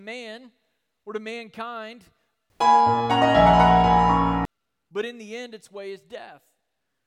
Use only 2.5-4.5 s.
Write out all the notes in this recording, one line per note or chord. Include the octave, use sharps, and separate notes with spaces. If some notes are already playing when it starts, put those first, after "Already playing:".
A#3 G#5 B5
A#2
C#4 F#5 A#5
D#5 F#5
A#1 E5 G#5
F#5 A#5
B5
A#3 F#5 A#5
A#2 G#5 B5
B5
C#4 A#5 C#6